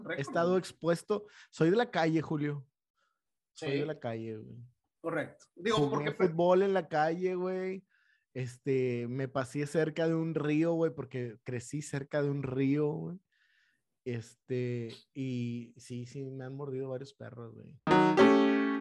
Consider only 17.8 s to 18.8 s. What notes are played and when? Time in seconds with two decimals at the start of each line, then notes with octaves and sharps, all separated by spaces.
17.87 D#3 F#3
18.17 A3 C#4 G4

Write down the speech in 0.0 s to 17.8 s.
He estado expuesto. Soy de la calle, Julio. Soy de la calle, güey. Correcto. Digo, porque fútbol en la calle, güey. Este, me pasé cerca de un río, güey, porque crecí cerca de un río, güey. Este, y sí, sí, me han mordido varios perros, güey.